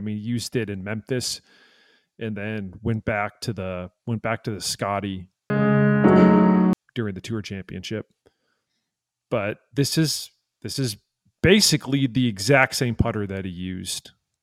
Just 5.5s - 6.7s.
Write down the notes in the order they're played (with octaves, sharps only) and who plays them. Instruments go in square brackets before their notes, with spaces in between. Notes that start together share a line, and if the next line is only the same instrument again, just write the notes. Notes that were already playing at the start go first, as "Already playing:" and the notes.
Already playing: [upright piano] C#3 [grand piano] G#3
[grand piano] F#3 [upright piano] A3 D#4 G#4